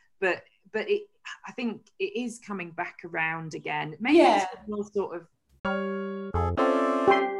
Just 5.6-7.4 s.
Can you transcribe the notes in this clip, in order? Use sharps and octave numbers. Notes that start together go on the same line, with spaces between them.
G3 C#5 F6
F2 G#4 A4
C4 C#4 F4 A4 C5 D5 E5
G4 C6